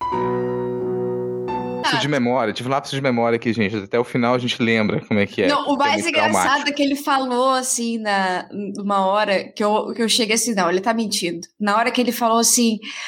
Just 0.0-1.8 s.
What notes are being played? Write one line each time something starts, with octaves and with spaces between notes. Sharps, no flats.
B5
B2 F#3 B3 A#5
B2 F#3 B3
B2 F#3 B3 A5